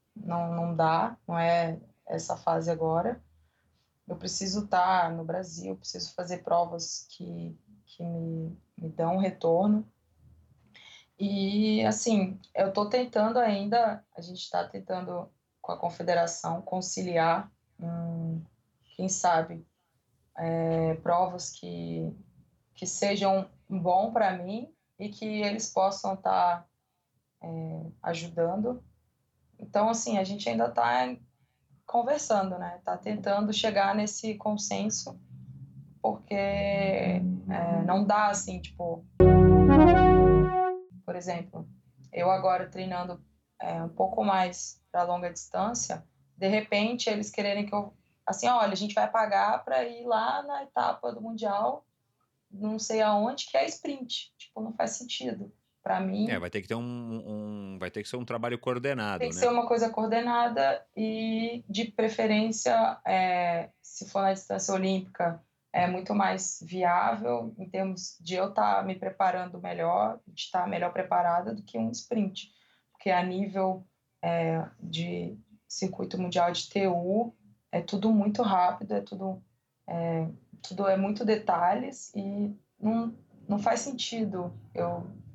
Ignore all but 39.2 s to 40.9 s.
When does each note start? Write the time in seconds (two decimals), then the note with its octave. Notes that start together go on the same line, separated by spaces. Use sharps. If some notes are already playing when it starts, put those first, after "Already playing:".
Already playing: G#1 F#2 D#3 F#3 F#4
39.68 C#4
39.75 D#4
39.83 F4
39.92 F#4